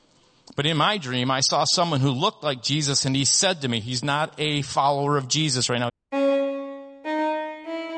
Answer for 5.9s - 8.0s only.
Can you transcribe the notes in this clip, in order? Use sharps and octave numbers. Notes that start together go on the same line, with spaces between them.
C#4
D#4
E4